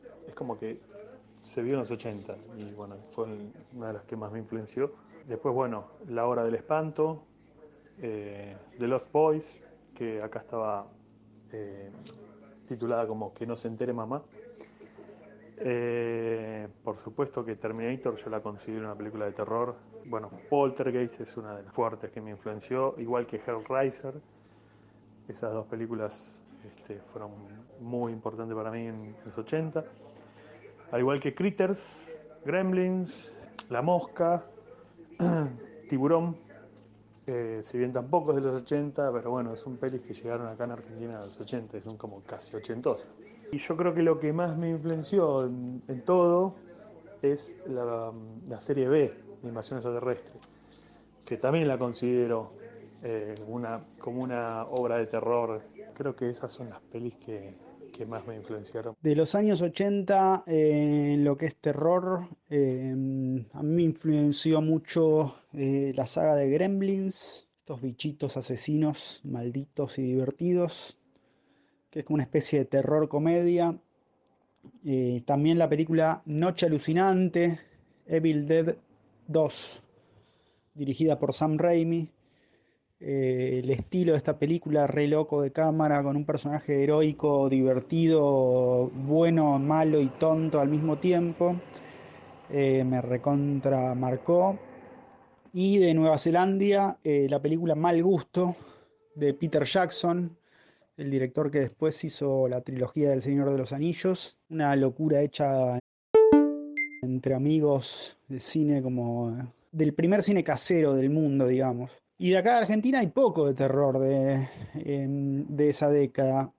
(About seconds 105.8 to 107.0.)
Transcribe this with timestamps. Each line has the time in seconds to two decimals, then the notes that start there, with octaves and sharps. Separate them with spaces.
106.15 A4
106.32 D4
106.77 C7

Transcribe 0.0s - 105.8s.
es como que se vio en los 80 y bueno, fue una de las que más me influenció. Después, bueno, La Hora del Espanto, eh, The Lost Boys, que acá estaba eh, titulada como Que no se entere mamá. Eh, por supuesto que Terminator yo la considero una película de terror. Bueno, Poltergeist es una de las fuertes que me influenció, igual que Hellraiser. Esas dos películas este, fueron muy importantes para mí en los 80. Al igual que Critters, Gremlins, La Mosca, Tiburón. Si bien tampoco es de los 80, pero bueno, son pelis que llegaron acá en Argentina a los 80, son como casi ochentosas. Y yo creo que lo que más me influenció en, todo es la, la serie B de Invasión Extraterrestre, que también la considero eh, una, como una obra de terror. Creo que esas son las pelis que, que más me influenciaron. De los años 80, eh, en lo que es terror, eh, a mí me influenció mucho eh, la saga de Gremlins, estos bichitos asesinos malditos y divertidos, que es como una especie de terror comedia. También la película Noche Alucinante, Evil Dead 2, dirigida por Sam Raimi. Eh, el estilo de esta película, re loco de cámara, con un personaje heroico, divertido, bueno, malo y tonto al mismo tiempo, eh, me recontra marcó. Y de Nueva Zelanda, eh, la película Mal Gusto, de Peter Jackson, el director que después hizo la trilogía del Señor de los Anillos, una locura hecha